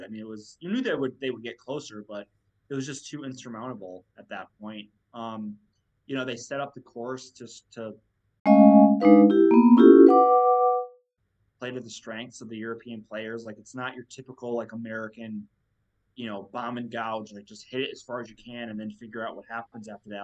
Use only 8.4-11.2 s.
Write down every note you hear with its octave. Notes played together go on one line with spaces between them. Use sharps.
G#3 A3 C#4 D#5 F5 G#5
G#3 D4 D#4 B4 F5
E4 G4
A#3 B3
C#4 E4 F4 G4 A4
B4 F#5 D6